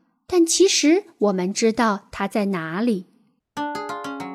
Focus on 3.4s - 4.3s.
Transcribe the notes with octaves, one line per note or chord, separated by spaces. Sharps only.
D4
G#4
F4
C#4
F#3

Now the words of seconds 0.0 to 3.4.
但其实我们知道他在哪里。